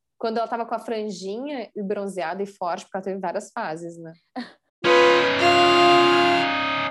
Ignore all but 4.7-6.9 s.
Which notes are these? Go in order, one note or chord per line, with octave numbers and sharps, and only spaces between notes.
C#4 D#4 F4 B4
F4 F5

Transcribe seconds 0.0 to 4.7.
Quando ela tava com a franjinha e bronzeada e forte, porque ela teve várias fases, né?